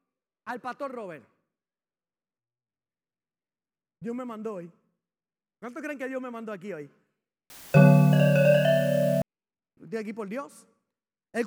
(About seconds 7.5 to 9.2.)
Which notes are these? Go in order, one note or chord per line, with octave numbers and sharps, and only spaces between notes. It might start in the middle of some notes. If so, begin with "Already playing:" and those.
D3 F#3 B3 C#5
D#5
D5
C#5
D5
D#5
E5